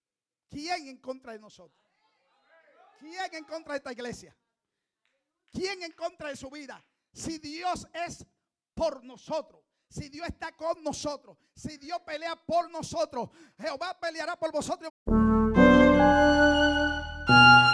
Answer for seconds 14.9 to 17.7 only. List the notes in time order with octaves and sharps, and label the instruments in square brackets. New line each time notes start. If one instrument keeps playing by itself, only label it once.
[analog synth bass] D#1 [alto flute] A3
[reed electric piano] F#3 B3 [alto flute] D4 [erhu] C5
[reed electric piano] G#5 [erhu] F#6
[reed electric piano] B2 [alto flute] G#5 [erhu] F6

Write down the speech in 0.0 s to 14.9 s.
¿Quién en contra de nosotros? ¿Quién en contra de esta iglesia? ¿Quién en contra de su vida? Si Dios es por nosotros, si Dios está con nosotros, si Dios pelea por nosotros, Jehová peleará por vosotros y